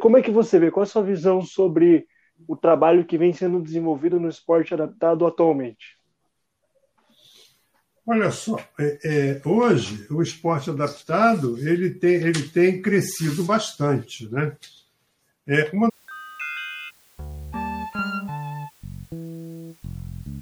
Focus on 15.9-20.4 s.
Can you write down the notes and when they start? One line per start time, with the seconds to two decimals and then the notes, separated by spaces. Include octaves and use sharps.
16.08 D#6 G6
16.40 F6 F#6 C7 D#7 E7
16.57 G6 D#7 F#7
17.19 D2
17.54 D#2 G3 A#3 A5
17.95 G3 G#3 F6
18.29 D3 A5
18.83 F#1
19.12 E3
19.84 F1
20.26 C#2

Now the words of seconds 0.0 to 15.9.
como é que você vê? Qual a sua visão sobre o trabalho que vem sendo desenvolvido no esporte adaptado atualmente? Olha só, é, é, hoje o esporte adaptado ele tem, ele tem crescido bastante, né? É, uma